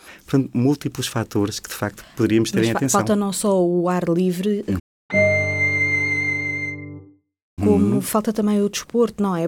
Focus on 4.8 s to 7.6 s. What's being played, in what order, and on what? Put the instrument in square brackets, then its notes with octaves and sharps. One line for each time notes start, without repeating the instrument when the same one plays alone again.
[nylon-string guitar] G2 D3 D#5 [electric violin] C7